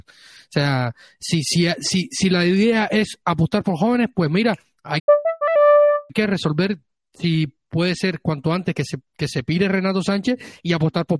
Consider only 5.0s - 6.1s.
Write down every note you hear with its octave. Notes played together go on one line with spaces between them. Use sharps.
D5
E5
D5
E5
D5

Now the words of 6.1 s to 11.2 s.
que resolver si puede ser cuanto antes que se, que se pide Renato Sánchez y apostar por